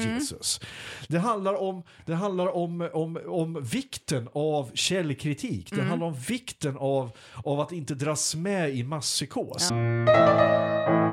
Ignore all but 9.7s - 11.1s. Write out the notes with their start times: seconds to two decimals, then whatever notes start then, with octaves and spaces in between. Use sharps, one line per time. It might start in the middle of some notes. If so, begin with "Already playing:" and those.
Already playing: A#2
10.07 D#5
10.14 A2 E3 E5
10.27 D5
10.38 D#5
10.86 A2 E3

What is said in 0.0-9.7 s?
Mm. Jesus. Det handlar om, det handlar om, om, om vikten av källkritik. Mm. Det handlar om vikten av, av att inte dras med i masspsykos.